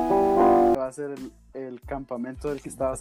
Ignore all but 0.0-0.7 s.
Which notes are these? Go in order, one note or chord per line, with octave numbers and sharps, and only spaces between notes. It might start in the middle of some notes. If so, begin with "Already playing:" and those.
Already playing: B3 E4 G#5
G3
B3 D4 F4